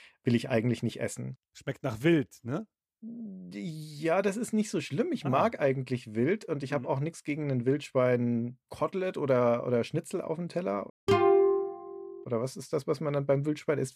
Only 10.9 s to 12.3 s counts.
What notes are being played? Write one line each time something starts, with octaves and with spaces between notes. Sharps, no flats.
F4 G4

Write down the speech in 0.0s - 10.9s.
Will ich eigentlich nicht essen. Schmeckt nach Wild, ne? Ja, das ist nicht so schlimm. Ich Aha. mag eigentlich Wild und ich habe mhm. auch nichts gegen einen Wildschwein Kotelett oder, oder Schnitzel auf dem Teller.